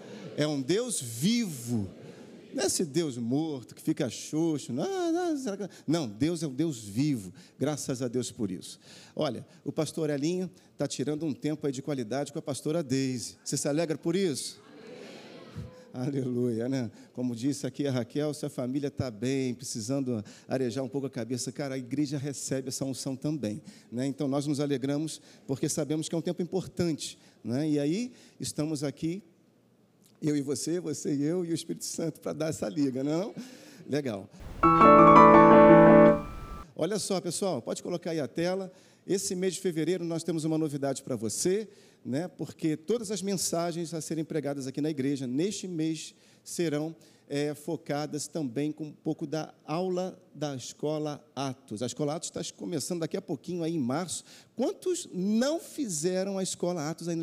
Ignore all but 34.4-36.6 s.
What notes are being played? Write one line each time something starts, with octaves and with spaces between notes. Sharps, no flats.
E3 C#6 E6
A3 D4 C#6 E6
E3 D6
C#6
A3 D4 B5 D6
E3 A5 C#6
A3 D4
E3
A3 D4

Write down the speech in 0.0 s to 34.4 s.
é um Deus vivo. Não é esse Deus morto que fica xoxo. Não, não, não, Deus é um Deus vivo. Graças a Deus por isso. Olha, o pastor Elinho está tirando um tempo aí de qualidade com a pastora Deise. Você se alegra por isso? Aleluia, né? Como disse aqui a Raquel, se a família está bem, precisando arejar um pouco a cabeça, cara, a igreja recebe essa unção também, né? Então nós nos alegramos porque sabemos que é um tempo importante, né? E aí estamos aqui eu e você, você e eu e o Espírito Santo para dar essa liga, não? Legal.